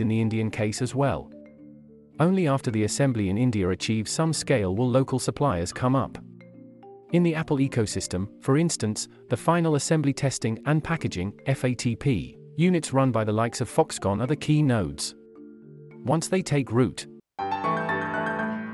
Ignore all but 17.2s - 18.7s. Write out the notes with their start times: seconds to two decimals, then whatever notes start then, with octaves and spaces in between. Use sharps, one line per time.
17.39 G2 G5
17.51 A5
17.64 E3 A3 C#6
17.77 G6
17.89 G2 A6
18.01 G6
18.14 E3 A3 F#6
18.26 G6
18.39 A2 G6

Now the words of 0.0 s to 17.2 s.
in the Indian case as well. Only after the assembly in India achieves some scale will local suppliers come up. In the Apple ecosystem, for instance, the final assembly testing and packaging FATP units run by the likes of Foxconn are the key nodes. Once they take root,